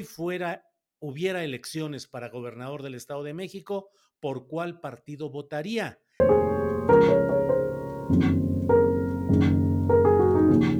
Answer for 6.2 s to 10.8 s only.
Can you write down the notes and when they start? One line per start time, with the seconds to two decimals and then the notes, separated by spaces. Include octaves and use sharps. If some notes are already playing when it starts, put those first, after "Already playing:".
Already playing: F1 D#2 D#3 C5 C#5
6.29 G#4
6.89 C#2 C#3 F3 A#4
7.09 C#5
7.29 C#5
7.49 C5
8.09 F#1 F2 D#3 F#3
8.69 A#4
9.29 F#1 F#2 D#3
9.89 A#4
10.05 G#4
10.19 F#4
10.35 D#4
10.49 D#2 C#3 F3 C#4